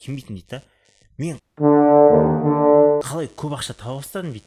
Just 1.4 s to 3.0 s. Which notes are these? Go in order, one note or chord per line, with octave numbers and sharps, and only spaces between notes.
D3
D#2
D3